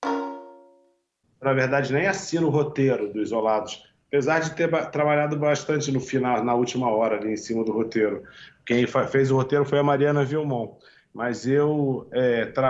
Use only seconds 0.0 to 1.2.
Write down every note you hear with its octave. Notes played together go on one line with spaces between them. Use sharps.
C#4 F4 A#4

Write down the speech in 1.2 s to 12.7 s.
na verdade, nem assino o roteiro do Isolados apesar de ter trabalhado bastante no final, na última hora, ali em cima do roteiro. Quem fez o roteiro foi a Mariana Vilmon. Mas eu, é,